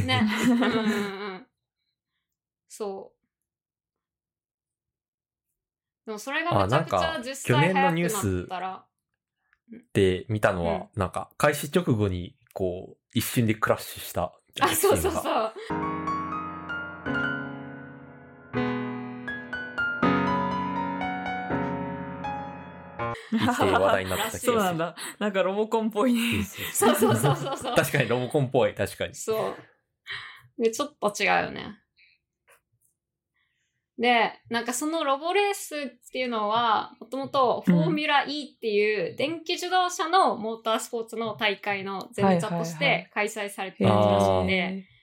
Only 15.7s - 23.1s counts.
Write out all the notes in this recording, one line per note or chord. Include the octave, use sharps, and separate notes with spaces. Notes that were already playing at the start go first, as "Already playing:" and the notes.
Already playing: F2 D#3 G#3 A#5
C#6
C#6
D#6
F6
C#3 G#3 B3 F#6
F6
F#6
B2 G#3 B3
G#6
F#6
F6
F#2 C#3 F#3 B3 D#6
B5
B5
A#5
F#5
F#5
F2 C#3 F#3 B3
G#5
A#2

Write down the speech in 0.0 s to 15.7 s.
ね。うんうんうん。そう。でもそれがめちゃくちゃ実際去年のニュー速スくなったら、で見たのは、なんか開始直後に、こう、一瞬でクラッシュしたあ、なそうそうそう。